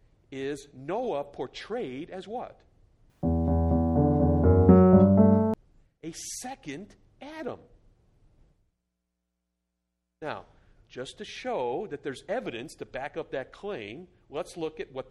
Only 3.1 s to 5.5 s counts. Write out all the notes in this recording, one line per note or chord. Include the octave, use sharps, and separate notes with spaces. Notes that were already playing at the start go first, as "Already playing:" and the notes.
E2
E2
E2
D3
E2
F#2
F#3
G2
A3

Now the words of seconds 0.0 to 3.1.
is Noah portrayed as what?